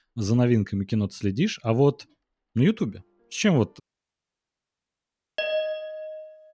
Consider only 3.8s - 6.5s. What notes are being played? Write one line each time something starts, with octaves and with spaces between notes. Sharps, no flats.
D#5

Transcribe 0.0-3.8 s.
за новинками кино ты следишь, а вот на Ютубе. С чем вот?